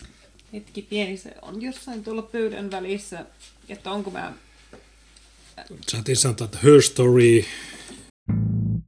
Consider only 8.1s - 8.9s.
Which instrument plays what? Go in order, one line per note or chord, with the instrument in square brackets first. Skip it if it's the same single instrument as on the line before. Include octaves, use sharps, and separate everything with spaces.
[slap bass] A#1 A2 E3 G3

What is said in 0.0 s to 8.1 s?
hetki pieni se on jossain tuolla pöydän välissä, että onko mä... Saatiin sanoa, että her story